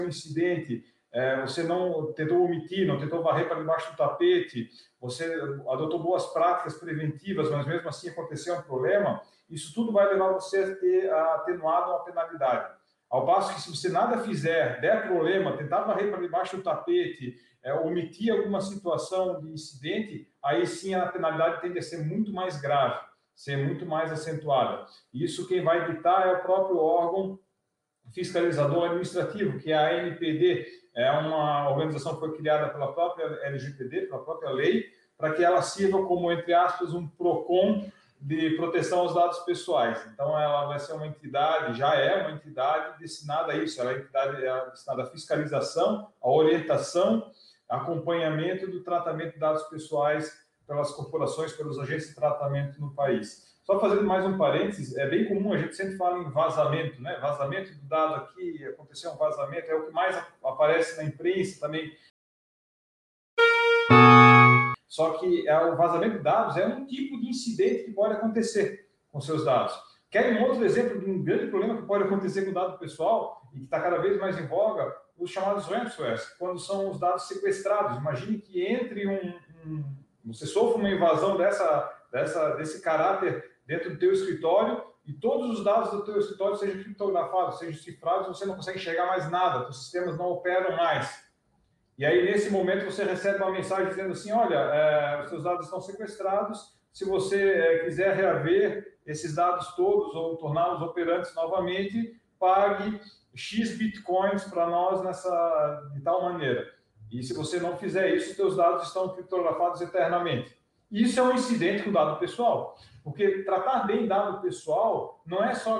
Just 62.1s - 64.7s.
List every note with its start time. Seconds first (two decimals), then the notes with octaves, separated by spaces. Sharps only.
63.38 A#4
63.90 B2 F#4 A4 G#5 C#6 D#6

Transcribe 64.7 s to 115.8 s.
Só que é, o vazamento de dados é um tipo de incidente que pode acontecer com seus dados. Quer um outro exemplo de um grande problema que pode acontecer com o dado pessoal e que está cada vez mais em voga? Os chamados ransomware, quando são os dados sequestrados. Imagine que entre um, um você sofra uma invasão dessa, dessa, desse caráter dentro do teu escritório e todos os dados do teu escritório sejam criptografados, sejam cifrados, você não consegue enxergar mais nada, os sistemas não operam mais. E aí, nesse momento, você recebe uma mensagem dizendo assim, olha, é, os seus dados estão sequestrados, se você é, quiser reaver esses dados todos ou torná-los operantes novamente, pague X bitcoins para nós nessa, de tal maneira. E se você não fizer isso, seus dados estão criptografados eternamente. Isso é um incidente com dado pessoal, porque tratar bem dado pessoal não é só